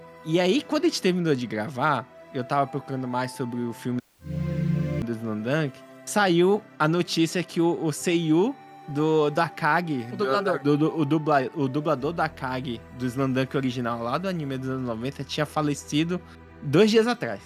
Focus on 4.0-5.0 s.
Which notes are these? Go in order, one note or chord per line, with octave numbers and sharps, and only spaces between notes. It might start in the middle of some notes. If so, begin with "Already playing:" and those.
E2 D3 F3 C5
D5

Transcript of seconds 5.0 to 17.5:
do Slandunk, saiu a notícia que o, o Seiyu do, do Akagi, O dublador. Do, do- o, dubla, o dublador do Akagi do Slandunk original lá do anime dos anos 90 tinha falecido dois dias atrás.